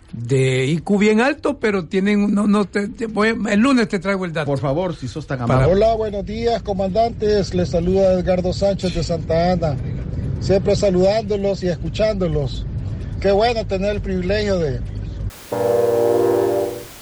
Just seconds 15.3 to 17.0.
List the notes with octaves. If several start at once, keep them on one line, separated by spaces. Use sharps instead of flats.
G2 A#2